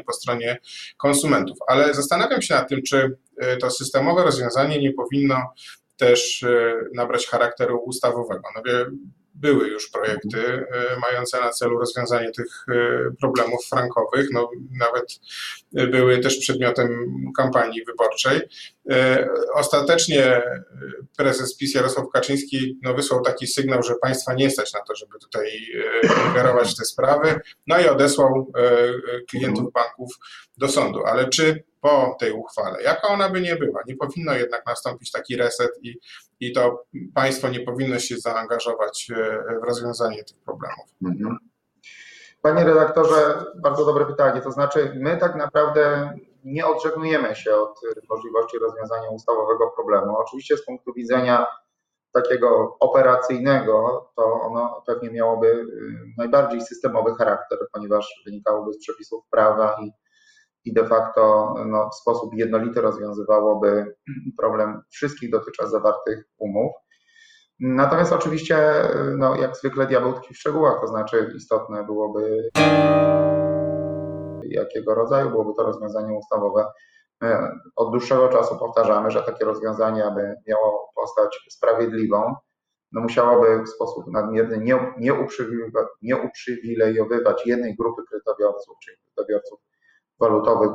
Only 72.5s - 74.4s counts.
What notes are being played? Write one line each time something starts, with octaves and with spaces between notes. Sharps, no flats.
G2 D#3 D5 D#5 G#5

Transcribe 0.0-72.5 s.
po stronie konsumentów. Ale zastanawiam się nad tym, czy e, to systemowe rozwiązanie nie powinno też e, nabrać charakteru ustawowego. No, były już projekty e, mające na celu rozwiązanie tych e, problemów frankowych, no, nawet były też przedmiotem kampanii wyborczej. Ostatecznie prezes PiS Jarosław Kaczyński no, wysłał taki sygnał, że państwa nie stać na to, żeby tutaj ingerować w te sprawy, no i odesłał klientów banków do sądu. Ale czy po tej uchwale, jaka ona by nie była. Nie powinno jednak nastąpić taki reset i, i to państwo nie powinno się zaangażować w rozwiązanie tych problemów. Mhm. Panie redaktorze, bardzo dobre pytanie. To znaczy, my tak naprawdę nie odżegnujemy się od możliwości rozwiązania ustawowego problemu. Oczywiście z punktu widzenia takiego operacyjnego, to ono pewnie miałoby y, najbardziej systemowy charakter, ponieważ wynikałoby z przepisów prawa i i de facto no, w sposób jednolity rozwiązywałoby problem wszystkich dotychczas zawartych umów. Natomiast oczywiście, no, jak zwykle diabeł tkwi w szczegółach, to znaczy istotne byłoby,